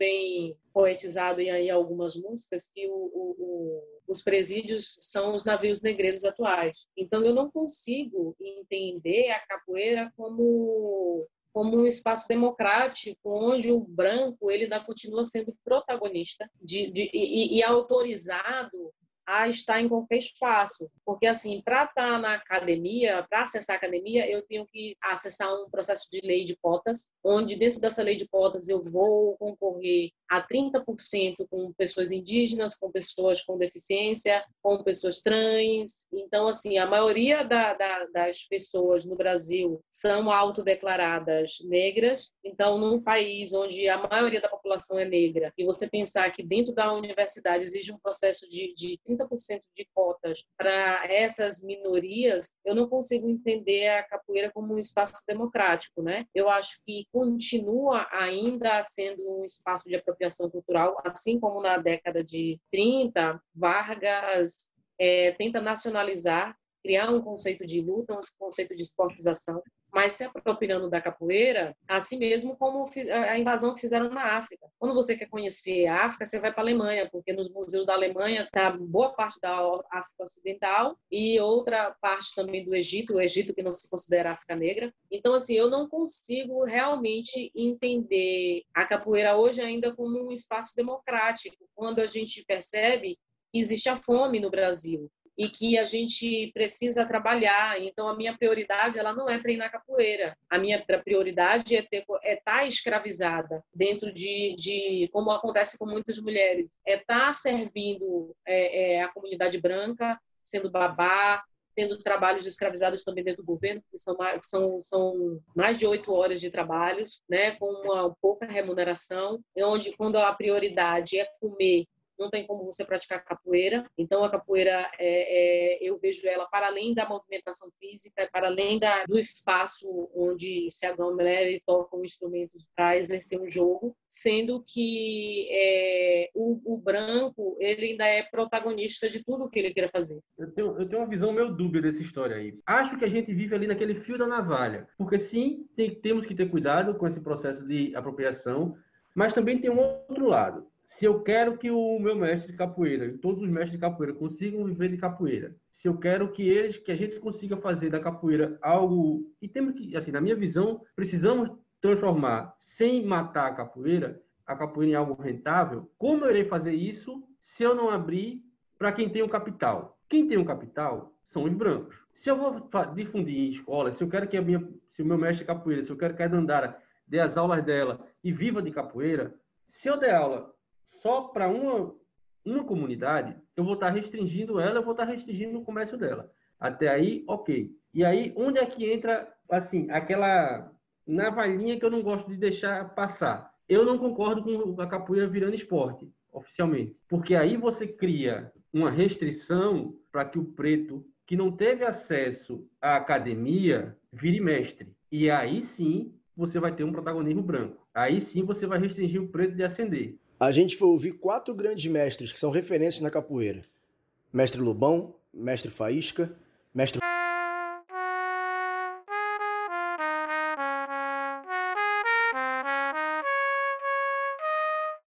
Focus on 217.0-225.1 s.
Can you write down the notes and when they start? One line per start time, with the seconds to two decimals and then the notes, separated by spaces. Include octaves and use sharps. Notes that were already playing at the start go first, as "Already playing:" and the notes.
Already playing: F4
217.92 F#4
219.10 G#4
219.39 G#4
219.69 F4
219.98 D#4
220.27 D#4
220.57 C#4
220.87 C#4
221.46 F#4
221.75 G#4
222.04 A#4
222.34 C4
222.64 C#4
222.93 D#4
223.23 C#5
223.82 C#5
224.41 D#5